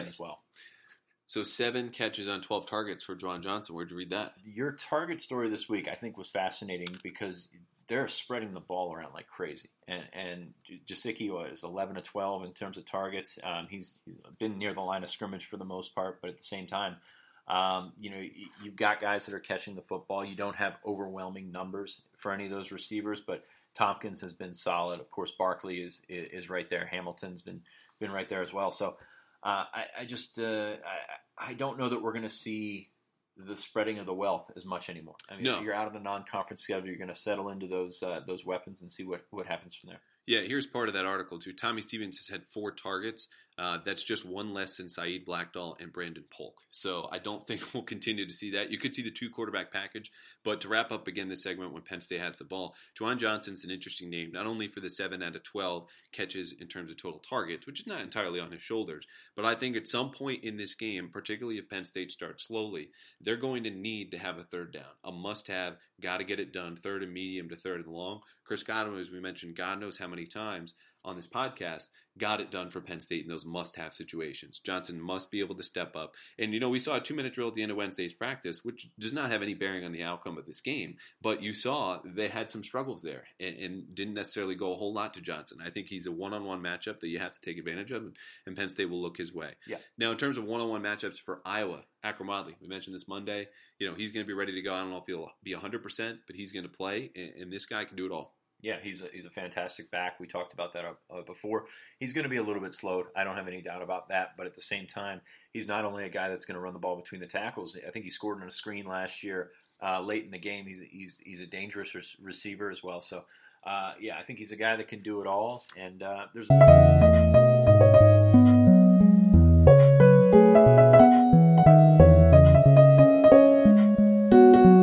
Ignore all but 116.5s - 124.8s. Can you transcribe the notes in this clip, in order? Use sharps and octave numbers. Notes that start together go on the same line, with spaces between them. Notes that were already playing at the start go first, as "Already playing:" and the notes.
Already playing: C#3 C#4 E5 F#5
E5
E2 D#5
A3 D#5
B2 D#5
G#2 D#5
C#5
D#5
G#2
B3
F#3
G#3
E2
C#3 C#5
F#3 B4
A3 G#4
E5
B2
E5
E5
B3 F#5
E3
F#5
D#3 E5
E2 C#5
C#3 D#5
E5
C#3
D#5
C#4 D#5
D#5
C#4 C#5
G#3
G#3
B3 F#4
F#4
F#3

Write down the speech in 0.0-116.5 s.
run as well. So seven catches on 12 targets for Juwan Johnson. Where'd you read that? Your target story this week, I think, was fascinating because they're spreading the ball around like crazy. And and Gesicki was 11 to 12 in terms of targets. Um, he's, he's been near the line of scrimmage for the most part, but at the same time, um, you know, you've got guys that are catching the football. You don't have overwhelming numbers for any of those receivers, but Thompkins has been solid. Of course, Barkley is is right there. Hamilton's been been right there as well. So uh, I, I, just uh, I, I don't know that we're going to see the spreading of the wealth as much anymore. I mean, no. you're out of the non-conference schedule. You're going to settle into those uh, those weapons and see what, what happens from there. Yeah, here's part of that article too. Tommy Stevens has had four targets Uh, that's just one less than Saeed Blacknall and Brandon Polk. So I don't think we'll continue to see that. You could see the two quarterback package, but to wrap up again this segment when Penn State has the ball, Juwan Johnson's an interesting name, not only for the 7 out of 12 catches in terms of total targets, which is not entirely on his shoulders, but I think at some point in this game, particularly if Penn State starts slowly, they're going to need to have a third down, a must have, got to get it done, third and medium to third and long. Chris Godwin, as we mentioned, God knows how many times on this podcast, got it done for Penn State in those must have situations. Johnson must be able to step up. And, you know, we saw a two minute drill at the end of Wednesday's practice, which does not have any bearing on the outcome of this game, but you saw they had some struggles there and, and didn't necessarily go a whole lot to Johnson. I think he's a one on one matchup that you have to take advantage of, and Penn State will look his way. Yeah. Now, in terms of one on one matchups for Iowa, Akrum Wadley, we mentioned this Monday. You know, he's going to be ready to go. I don't know if he'll be 100%, but he's going to play, and, and this guy can do it all. Yeah, he's a, he's a fantastic back. We talked about that uh, before. He's going to be a little bit slowed. I don't have any doubt about that. But at the same time, he's not only a guy that's going to run the ball between the tackles. I think he scored on a screen last year uh, late in the game. He's he's he's a dangerous receiver as well. So. Uh, yeah, I think he's a guy that can do it all, and uh, there's